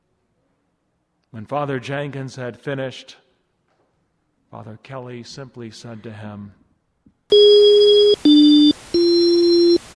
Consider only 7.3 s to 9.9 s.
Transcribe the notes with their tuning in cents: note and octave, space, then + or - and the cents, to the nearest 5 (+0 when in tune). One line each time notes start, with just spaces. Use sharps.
G#4 -5
D4 +20
F4 -25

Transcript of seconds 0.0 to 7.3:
When Father Jenkins had finished, Father Kelly simply said to him,